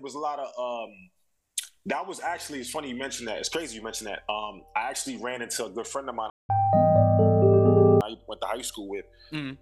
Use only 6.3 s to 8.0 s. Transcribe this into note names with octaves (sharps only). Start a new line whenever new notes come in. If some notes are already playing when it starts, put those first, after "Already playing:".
G#2 G5
E3 G3 B3 D#5
G#2 D5
E3 G3 B3 A4
G#2 G4
G4
E3 G3 B3 G#4
G4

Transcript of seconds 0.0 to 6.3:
It was a lot of. um That was actually. It's funny you mentioned that. It's crazy you mentioned that. Um, I actually ran into a good friend of mine.